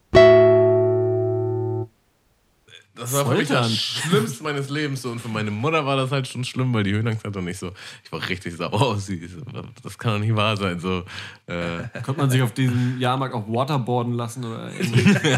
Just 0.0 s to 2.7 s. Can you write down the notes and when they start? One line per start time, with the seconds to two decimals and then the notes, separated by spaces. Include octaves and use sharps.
0.13 A2 F#4 E5